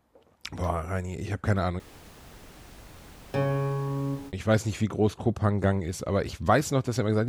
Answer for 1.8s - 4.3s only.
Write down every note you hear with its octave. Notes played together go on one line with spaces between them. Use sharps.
C#3